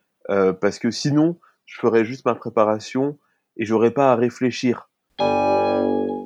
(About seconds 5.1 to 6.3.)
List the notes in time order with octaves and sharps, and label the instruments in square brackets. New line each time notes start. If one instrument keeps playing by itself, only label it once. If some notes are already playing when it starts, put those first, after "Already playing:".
[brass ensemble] G1 [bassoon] G3 [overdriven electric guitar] G#5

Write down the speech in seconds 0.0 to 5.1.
Parce que sinon, je ferais juste ma préparation et j'aurais pas à réfléchir